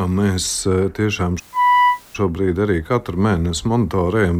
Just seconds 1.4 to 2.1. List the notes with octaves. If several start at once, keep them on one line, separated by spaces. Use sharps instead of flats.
B5